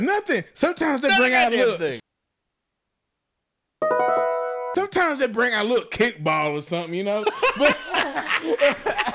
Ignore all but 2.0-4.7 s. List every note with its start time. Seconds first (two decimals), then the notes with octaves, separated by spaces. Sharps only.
3.82 D#5
3.91 B4
3.99 F#5
4.08 E5
4.17 B4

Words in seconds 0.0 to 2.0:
Nothing. Sometimes they Not a bring out a little. thing.